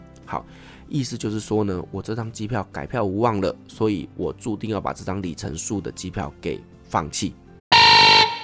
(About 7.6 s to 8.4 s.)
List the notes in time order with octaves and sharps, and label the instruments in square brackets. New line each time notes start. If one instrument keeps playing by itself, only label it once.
[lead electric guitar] A4 A#4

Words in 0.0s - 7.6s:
好。意思就是说呢，我这张机票改票无望了，所以我注定要把这张里程数的机票给放弃。